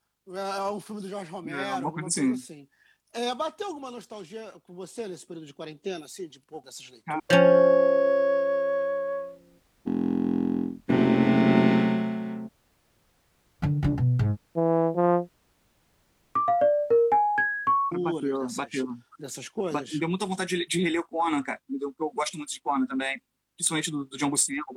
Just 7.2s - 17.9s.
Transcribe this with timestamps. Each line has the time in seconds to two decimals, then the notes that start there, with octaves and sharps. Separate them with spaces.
7.30 F3 C#4 C#5
9.86 F1
10.89 F#1 C3 F#3 A3
13.62 D3 D#3
13.83 C#2 D3
13.98 B2
14.19 G#2
14.57 E3
14.96 F3
16.35 D6
16.48 F5
16.61 D5
16.90 A#4
17.12 G#5
17.38 G#6
17.67 C#6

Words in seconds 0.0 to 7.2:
É, é um filme do Jorge Romero, é, alguma coisa assim. assim. É, bateu alguma nostalgia com você nesse período de quarentena, assim, de pouco dessas leituras,